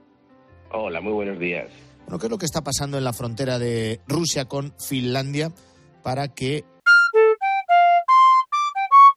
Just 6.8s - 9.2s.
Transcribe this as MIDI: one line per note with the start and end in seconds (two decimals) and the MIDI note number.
6.86 7.06 89
7.13 7.32 69
7.41 7.59 79
7.69 7.97 77
8.08 8.39 84
8.52 8.68 86
8.75 8.85 79
8.91 9.07 85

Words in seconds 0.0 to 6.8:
Hola, muy buenos días. Bueno, ¿qué es lo que está pasando en la frontera de Rusia con Finlandia para que